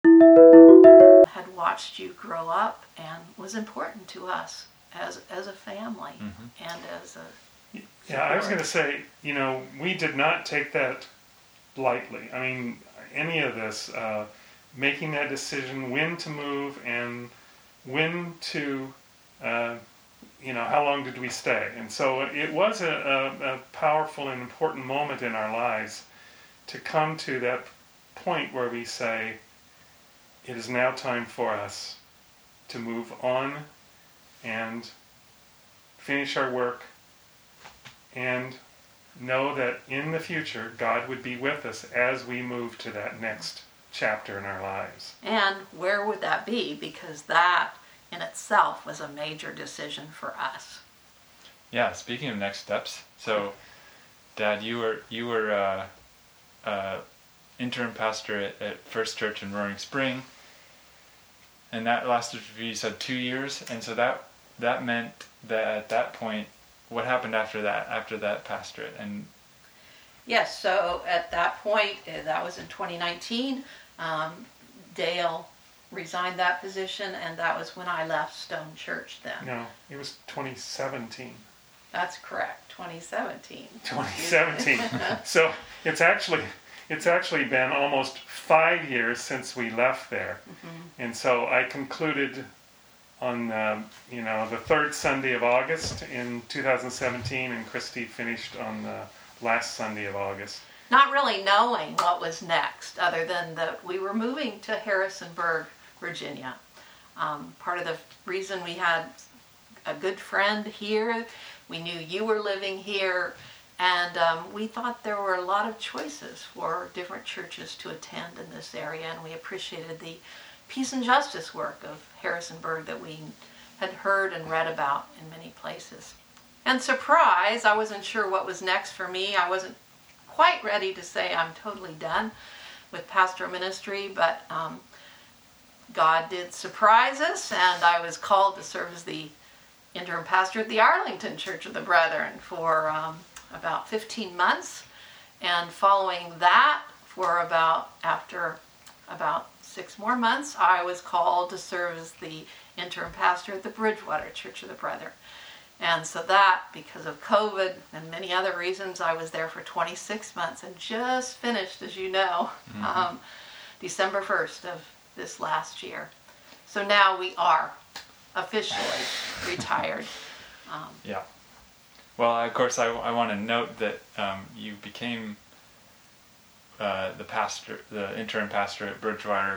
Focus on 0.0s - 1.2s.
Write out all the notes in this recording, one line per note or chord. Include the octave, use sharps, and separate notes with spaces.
E4
E5
B4
E4
F#4
E5
C#5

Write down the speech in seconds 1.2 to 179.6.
had watched you grow up and was important to us as as a family and as a Yeah, I was going to say, you know, we did not take that lightly. I mean, any of this, uh, making that decision when to move and when to, uh, you know, how long did we stay? And so it was a, a, a powerful and important moment in our lives to come to that point where we say, it is now time for us to move on and finish our work, and know that in the future God would be with us as we move to that next chapter in our lives. And where would that be? Because that in itself was a major decision for us. Yeah, speaking of next steps, so Dad, you were you were uh, uh, interim pastor at, at First Church in Roaring Spring, and that lasted for you said two years, and so that that meant that at that point, what happened after that? After that pastorate, and Yes, so at that point, uh, that was in 2019, um, Dale resigned that position, and that was when I left Stone Church then. No, it was 2017. That's correct, 2017. 2017. so it's actually it's actually been almost five years since we left there, and so I concluded on uh, you know the third Sunday of August in 2017, and Christy finished on the last Sunday of August. Not really knowing what was next, other than that we were moving to Harrisonburg, Virginia. Um, part of the reason we had a good friend here, we knew you were living here, and um, we thought there were a lot of choices for different churches to attend in this area, and we appreciated the peace and justice work of Harrisonburg that we had heard and read about in many places. And surprise, I wasn't sure what was next for me. I wasn't quite ready to say I'm totally done with pastoral ministry, but um, God did surprise us, and I was called to serve as the interim pastor at the Arlington Church of the Brethren for um, about 15 months. And following that, for about after about six more months, I was called to serve as the interim pastor at the Bridgewater Church of the Brethren. And so that, because of COVID and many other reasons, I was there for 26 months and just finished, as you know, um, December 1st of this last year. So now we are officially retired. Um, yeah. Well, of course, I, I want to note that um, you became uh, the pastor, the interim pastor at Bridgewater